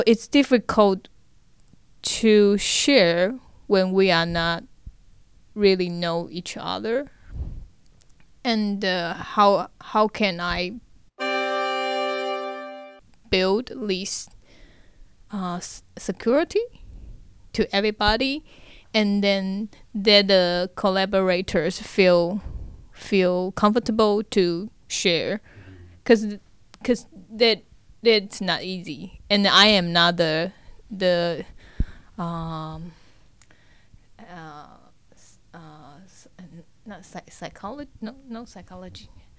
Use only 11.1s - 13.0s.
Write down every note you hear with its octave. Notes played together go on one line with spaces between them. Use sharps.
C4 G4 D5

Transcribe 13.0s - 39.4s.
build this uh, security to everybody and then that the collaborators feel feel comfortable to share. Because because that that's not easy. And i am not the the um uh, uh not psy- psychology no no psychology